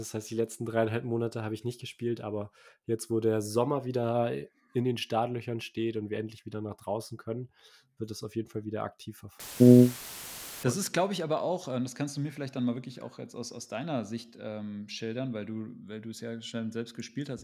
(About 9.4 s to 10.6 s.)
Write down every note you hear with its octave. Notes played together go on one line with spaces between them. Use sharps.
B2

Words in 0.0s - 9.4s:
Das heißt, die letzten dreieinhalb Monate habe ich nicht gespielt. Aber jetzt, wo der Sommer wieder in den Startlöchern steht und wir endlich wieder nach draußen können, wird es auf jeden Fall wieder aktiv verfolgt.